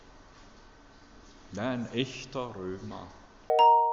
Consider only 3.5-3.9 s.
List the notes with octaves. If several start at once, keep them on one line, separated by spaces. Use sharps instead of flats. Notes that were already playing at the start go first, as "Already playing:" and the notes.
Already playing: A#4 D#5 F#5
A#5